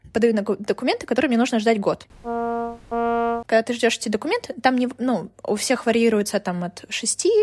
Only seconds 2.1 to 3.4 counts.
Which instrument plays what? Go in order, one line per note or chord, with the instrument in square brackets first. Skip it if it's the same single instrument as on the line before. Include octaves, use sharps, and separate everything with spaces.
[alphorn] A#3
A#3